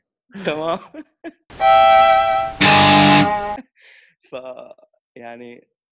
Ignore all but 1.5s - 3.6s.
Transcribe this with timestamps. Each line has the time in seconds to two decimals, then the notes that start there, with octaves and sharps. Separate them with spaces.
1.61 E5 G5
2.62 G2 D3 G#3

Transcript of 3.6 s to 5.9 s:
ف يعني